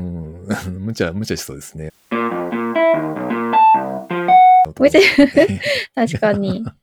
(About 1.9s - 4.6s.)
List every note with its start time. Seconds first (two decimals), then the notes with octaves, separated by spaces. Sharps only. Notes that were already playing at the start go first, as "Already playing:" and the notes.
2.12 A#2
2.31 F2
2.52 A#2
2.76 E4
2.94 D#2
3.16 B1
3.30 A#2
3.53 A5
3.74 C2
4.11 F3
4.28 F#5